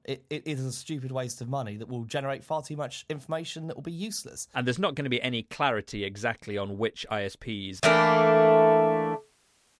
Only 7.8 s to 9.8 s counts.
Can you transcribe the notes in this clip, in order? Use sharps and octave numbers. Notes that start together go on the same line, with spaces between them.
E3 A3 A#3 D4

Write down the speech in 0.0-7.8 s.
It, it is a stupid waste of money that will generate far too much information that will be useless. And there's not going to be any clarity exactly on which ISPs.